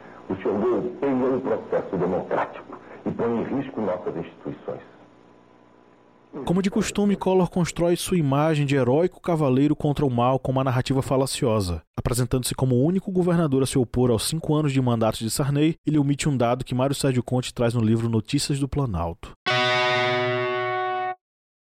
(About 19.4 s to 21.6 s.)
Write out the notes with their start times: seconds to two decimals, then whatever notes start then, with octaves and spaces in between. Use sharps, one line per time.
19.47 F#4 D#5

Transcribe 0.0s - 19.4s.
o senhor golpeia o processo democrático e põe em risco nossas instituições. Como de costume, Collor constrói sua imagem de heróico cavaleiro contra o mal com uma narrativa falaciosa. Apresentando-se como o único governador a se opor aos cinco anos de mandato de Sarney, ele omite um dado que Mário Sérgio Conte traz no livro Notícias do Planalto.